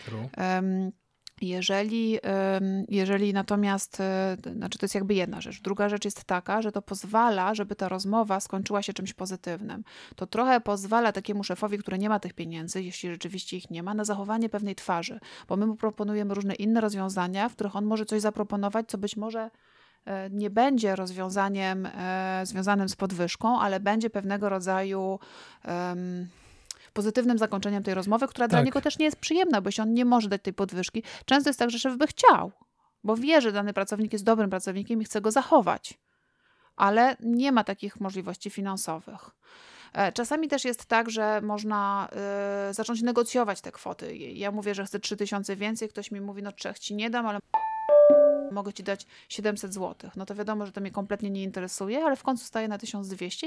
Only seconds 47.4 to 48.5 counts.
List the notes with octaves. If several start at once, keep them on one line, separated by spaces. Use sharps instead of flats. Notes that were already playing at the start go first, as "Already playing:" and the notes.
A5
D5
C#4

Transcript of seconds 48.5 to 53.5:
mogę ci dać 700 zł. No to wiadomo, że to mnie kompletnie nie interesuje, ale w końcu staje na 1200